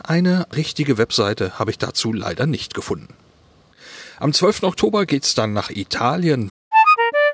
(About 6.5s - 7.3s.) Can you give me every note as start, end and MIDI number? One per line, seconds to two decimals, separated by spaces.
6.73 6.84 81
6.85 6.93 87
6.97 7.09 70
7.13 7.28 74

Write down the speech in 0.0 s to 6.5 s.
Eine richtige Webseite habe ich dazu leider nicht gefunden. Am 12. Oktober geht's dann nach Italien.